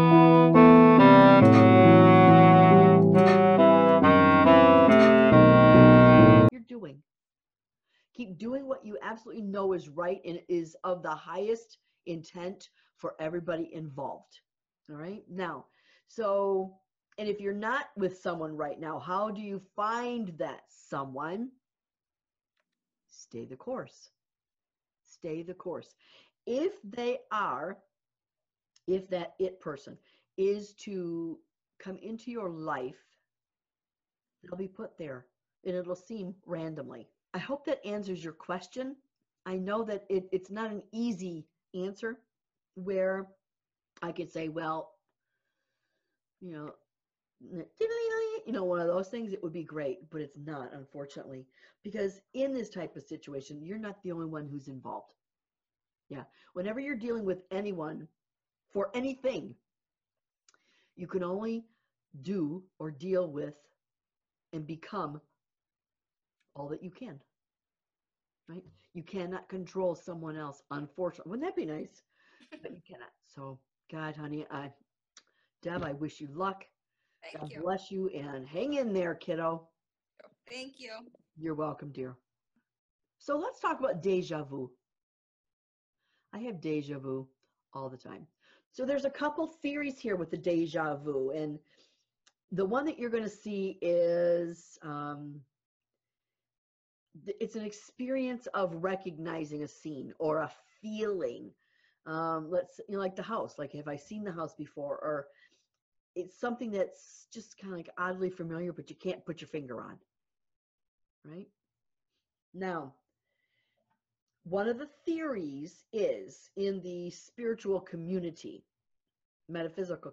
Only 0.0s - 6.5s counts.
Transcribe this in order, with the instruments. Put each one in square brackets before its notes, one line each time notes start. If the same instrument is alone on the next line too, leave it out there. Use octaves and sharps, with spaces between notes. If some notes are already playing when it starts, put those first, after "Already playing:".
Already playing: [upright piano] E3 [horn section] B3
[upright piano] E4
[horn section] A3 [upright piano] B3
[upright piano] C3 [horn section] G3
[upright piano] A2 [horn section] F#3
[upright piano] E3
E3
G3
[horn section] F#3 [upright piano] G3
[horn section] E3 [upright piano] C4
[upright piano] F#2 [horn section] D#3
[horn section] E3 [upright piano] C4
[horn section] C3 [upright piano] A3
[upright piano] B1 [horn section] D#3
[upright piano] B1
A2